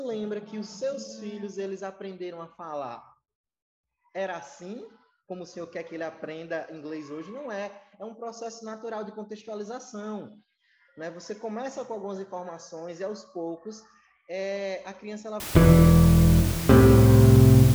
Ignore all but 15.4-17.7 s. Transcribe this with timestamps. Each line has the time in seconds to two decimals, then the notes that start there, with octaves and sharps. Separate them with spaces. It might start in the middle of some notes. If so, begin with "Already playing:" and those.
15.55 E1 E3
16.69 C2 A2 C3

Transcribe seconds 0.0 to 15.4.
lembra que os seus filhos eles aprenderam a falar? Era assim? Como o senhor quer que ele aprenda inglês hoje? Não é. É um processo natural de contextualização. Né? Você começa com algumas informações e aos poucos é, a criança ela